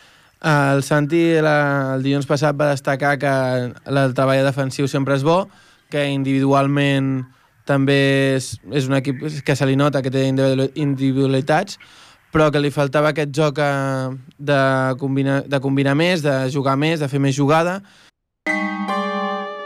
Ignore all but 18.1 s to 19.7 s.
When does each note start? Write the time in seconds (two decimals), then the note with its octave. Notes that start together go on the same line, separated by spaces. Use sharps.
18.47 G3 G#3 D#4 C#6 B6
18.88 G#4 D5 G5 C6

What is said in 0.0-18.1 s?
El Santi la, el dilluns passat va destacar que el treball defensiu sempre és bo, que individualment també és, és un equip que se li nota que té individu- individualitats, però que li faltava aquest joc eh, de, combinar, de combinar més, de jugar més, de fer més jugada.